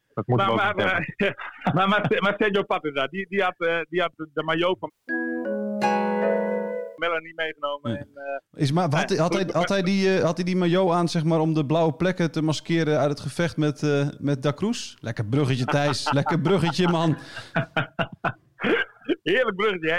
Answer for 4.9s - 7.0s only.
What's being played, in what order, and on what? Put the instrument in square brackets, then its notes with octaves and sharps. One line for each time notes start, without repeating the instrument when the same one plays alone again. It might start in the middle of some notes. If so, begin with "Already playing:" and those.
[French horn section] B3 E4 [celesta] G#6
[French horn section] G#3 [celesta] C#5
[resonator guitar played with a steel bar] F#3 G#5 [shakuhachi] B4
[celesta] A#4 C#5 E5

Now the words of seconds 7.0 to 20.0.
Melanie meegenomen. Ja. En, eh, Is maar, had, hij- had, hij, had, hij die, eh, had hij die maillot aan zeg maar, om de blauwe plekken te maskeren uit het gevecht met, eh, met Da Cruz? Lekker bruggetje, Thijs. Lekker bruggetje, man. heerlijk bruggetje, hè?